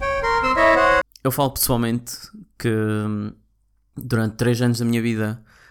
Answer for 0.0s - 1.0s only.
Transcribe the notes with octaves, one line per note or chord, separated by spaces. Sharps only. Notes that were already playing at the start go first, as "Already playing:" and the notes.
C#5 G5
A#4 C6
C4 C6 E6
E4 C#5 D#5 E5
C5 C#5 F#5